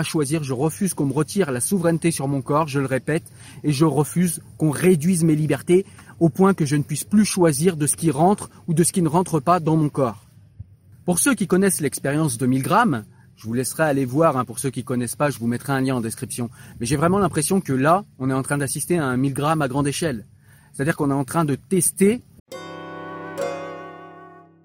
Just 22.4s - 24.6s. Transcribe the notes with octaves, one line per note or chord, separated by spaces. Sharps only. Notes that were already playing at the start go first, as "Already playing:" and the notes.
G2 E3 F#4 C5
G#4 B4 C#5 F5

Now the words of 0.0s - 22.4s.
à choisir, je refuse qu'on me retire la souveraineté sur mon corps, je le répète, et je refuse qu'on réduise mes libertés au point que je ne puisse plus choisir de ce qui rentre ou de ce qui ne rentre pas dans mon corps. Pour ceux qui connaissent l'expérience de 1000 grammes, je vous laisserai aller voir, hein, pour ceux qui connaissent pas, je vous mettrai un lien en description. Mais j'ai vraiment l'impression que là, on est en train d'assister à un 1000 grammes à grande échelle. C'est-à-dire qu'on est en train de tester